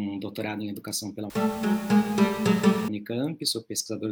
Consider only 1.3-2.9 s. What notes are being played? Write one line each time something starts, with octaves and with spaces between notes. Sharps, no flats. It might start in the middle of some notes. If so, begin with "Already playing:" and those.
G3 A3
F#3 G#3
G#3 A#3
G3 A3
F#3 G#3
G3 A3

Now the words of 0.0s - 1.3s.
um doutorado em educação pela